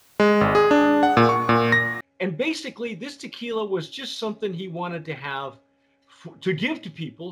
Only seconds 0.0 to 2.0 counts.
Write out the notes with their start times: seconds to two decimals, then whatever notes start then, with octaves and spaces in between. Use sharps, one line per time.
0.20 G#3
0.41 G#1
0.55 G#4
0.71 D4
1.03 F#5
1.17 A#2
1.29 C#6
1.49 A#2
1.72 A#6